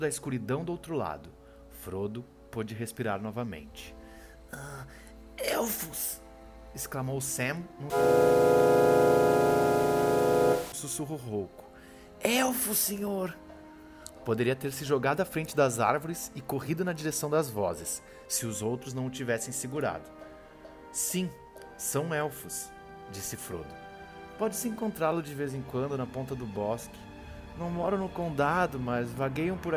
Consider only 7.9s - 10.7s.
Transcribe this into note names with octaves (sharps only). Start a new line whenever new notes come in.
F2 B2 D3 G#4 B4 F5